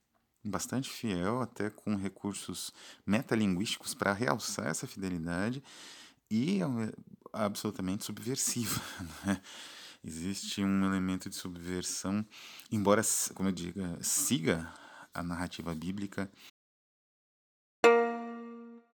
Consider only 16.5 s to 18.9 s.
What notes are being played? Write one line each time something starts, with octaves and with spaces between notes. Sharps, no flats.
A#3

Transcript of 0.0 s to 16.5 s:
bastante fiel, até com recursos metalinguísticos para realçar essa fidelidade e é absolutamente subversiva. Né? Existe um elemento de subversão, embora, como eu diga, siga a narrativa bíblica